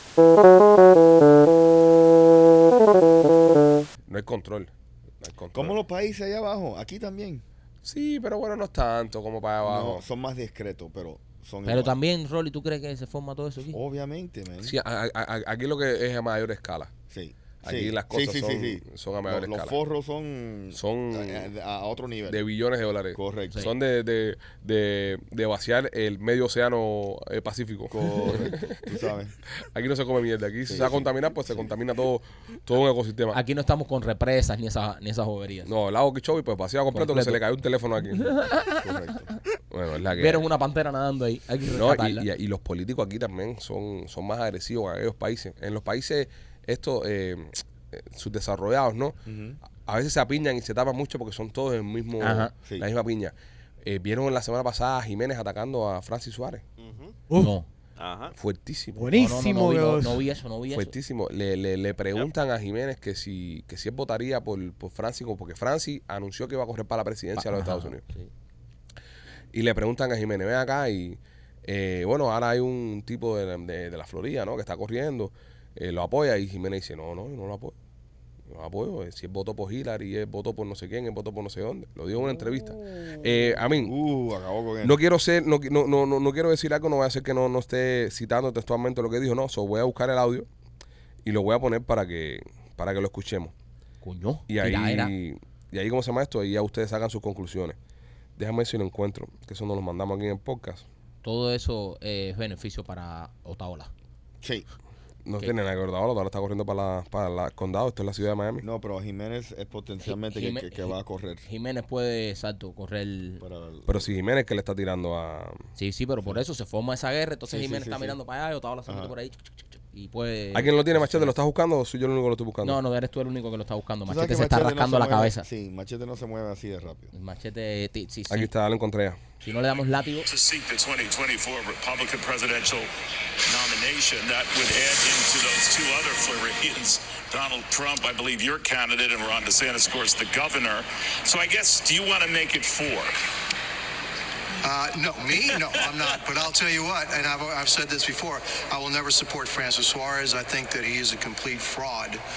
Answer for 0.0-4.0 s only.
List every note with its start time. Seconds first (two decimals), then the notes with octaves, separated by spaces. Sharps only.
0.18 E3
0.37 G#3
0.43 F#3
0.60 G#3
0.77 F#3
0.96 E3
1.21 D3
1.47 E3
2.71 B3
2.79 A3
2.87 G#3
2.94 F#3
3.02 E3
3.24 D3
3.28 E3
3.49 E3
3.55 D3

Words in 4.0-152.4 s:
No hay control. No hay control. Como los países allá abajo, aquí también. Sí, pero bueno, no es tanto como para abajo. No, son más discretos, pero son Pero igual. también, Rolly, ¿tú crees que se forma todo eso aquí? Obviamente, man. Sí, a- a- a- aquí lo que es a mayor escala. Sí. Aquí sí. las cosas Sí, sí, son- sí, sí. son a mayor los, los escala. forros son, Son a, a otro nivel. De billones de dólares. Correcto. Son de, de, de, de vaciar el medio océano eh, Pacífico. Correcto. Tú sabes. Aquí no se come mierda. Aquí si Sí, se va a contaminar, pues se contamina todo, todo un ecosistema. Aquí no estamos con represas ni esas, ni esas boberías. No, el lago Kichobi, pues vaciado completo, que Completo. se le cayó un teléfono aquí. Correcto. Bueno, es la que Vieron una pantera nadando ahí. Hay que No, y, y- y los políticos aquí también son, son más agresivos en aquellos países. En los países estos eh, eh, subdesarrollados, ¿no? A veces se apiñan y se tapan mucho porque son todos el mismo, Ajá. Sí. la misma piña. Eh, Vieron la semana pasada a Jiménez atacando a Francis Suárez. Ujú. Uf, no. Ajá. Fuertísimo. Buenísimo. No, no, no, vi, no, vi eso, no vi eso. Fuertísimo. Le, le, le preguntan a Jiménez que si, que si él votaría por, por Francis, como- porque Francis anunció que iba a correr para la presidencia de los Estados Unidos. sí. Y le preguntan a Jiménez, ven acá y eh, bueno, ahora hay un tipo de, de- de la Florida, ¿no? Que está corriendo, eh, lo apoya y Jiménez dice, no, no, yo no lo apoyo. No lo apoyo. Eh, Si él votó por Hillary, él votó por no sé quién, él votó por no sé dónde. Lo dijo en una entrevista. Eh, a mí, Uh, acabó con él. no quiero ser, no, no, no, no, quiero decir algo, no voy a hacer que no, no esté citando textualmente lo que dijo, no. So, voy a buscar el audio y lo voy a poner para que, para que lo escuchemos. Coño. Y ahí, tiradera. y ahí, ¿cómo se llama esto? Y ya ustedes sacan sus conclusiones. Déjame ver si lo encuentro, que eso nos lo mandamos aquí en el podcast. Todo eso es beneficio para Otaola. Sí. No ¿Qué? tiene nada que ver ahora, ahora está corriendo para la, para la condado, esto es la ciudad de Miami. No, pero Jiménez es potencialmente que, Jimé- que- que va a correr. Jiménez puede, exacto, correr. El- Pero si Jiménez que le está tirando a... Sí, sí, pero por eso se forma esa guerra. Entonces Sí, Jiménez sí, está sí. mirando para allá y Otaola se mete Ajá. por ahí. chuc, chuc, Y puede. ¿Alguien lo tiene machete? ¿Lo estás buscando o soy yo el único que lo estoy buscando? No, no, eres tú el único que lo está buscando. Tú sabes Machete que se está Machete no rascando se la mueve- cabeza. Sí, Machete no se mueve así de rápido. Machete, ti- sí, sí. Aquí está, lo encontré ya. Si no le damos látigo. to seek the 2024 Republican presidential nomination. That would add into those two other Floridians, Donald Trump, I believe your candidate, and Ron DeSantis, of course, the governor. So I guess, do you want to make it four? Uh, no, me? No, I'm not. But I'll tell you what, and I've, I've said this before, I will never support Francis Suarez. I think that he is a complete fraud.